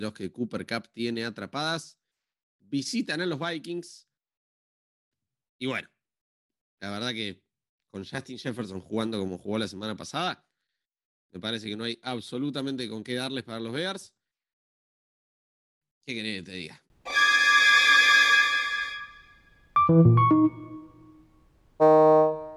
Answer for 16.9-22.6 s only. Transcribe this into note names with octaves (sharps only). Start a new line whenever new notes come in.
D6 D#6 G#6 A6 C7
D6
E3
A#2
C#6
D#4
D#3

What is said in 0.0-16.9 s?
los que Cooper Cup tiene atrapadas visitan a los Vikings. Y bueno, la verdad que con Justin Jefferson jugando como jugó la semana pasada, me parece que no hay absolutamente con qué darles para los Bears. ¿Qué querés que te diga?